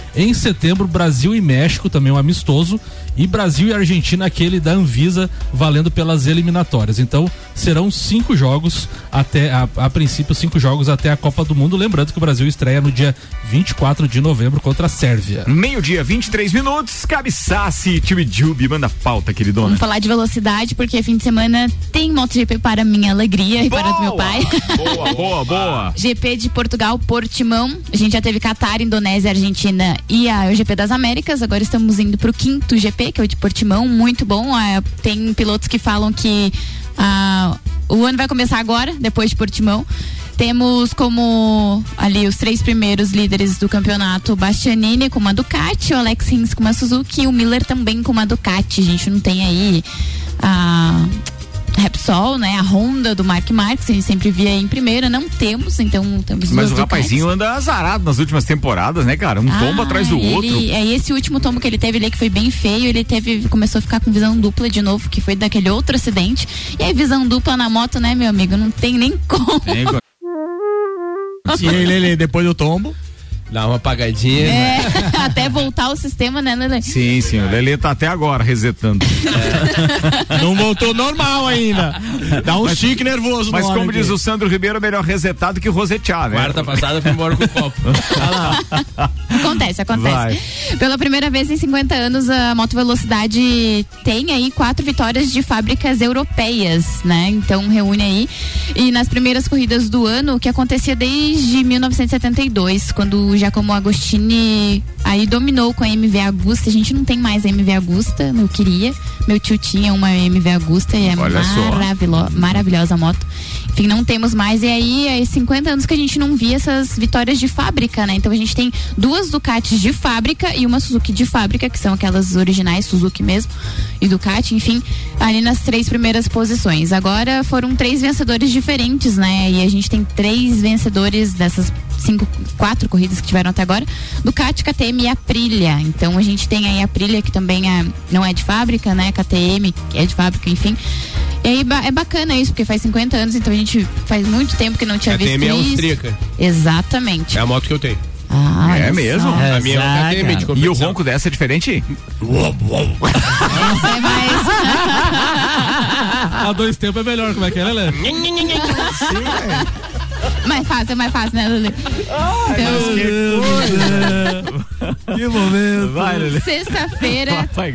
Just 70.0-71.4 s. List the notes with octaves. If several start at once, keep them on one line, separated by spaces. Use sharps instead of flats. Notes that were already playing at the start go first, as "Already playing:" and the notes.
F4
D#4
F4
G#4
G4
F4
G4